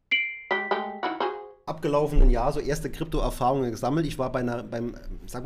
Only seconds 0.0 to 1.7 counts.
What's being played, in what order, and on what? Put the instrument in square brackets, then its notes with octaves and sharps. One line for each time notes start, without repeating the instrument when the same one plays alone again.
[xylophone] C7 D7 F#7
[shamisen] G#3 G4 [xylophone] B6
[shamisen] G#3 A3 G4
D#3 E4 F#4
F#4 G#4 C5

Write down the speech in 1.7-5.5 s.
abgelaufenen Jahr so erste Krypto-Erfahrungen gesammelt. Ich war bei einer, beim, sag